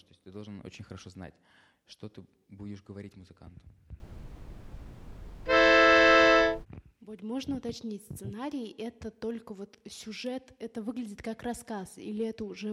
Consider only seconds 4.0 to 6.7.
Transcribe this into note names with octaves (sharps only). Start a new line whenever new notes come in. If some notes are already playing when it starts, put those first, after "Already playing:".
E4 A4 C5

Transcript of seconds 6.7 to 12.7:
Бодь, можно уточнить, сценарий— это только вот сюжет, это выглядит как рассказ, или это уже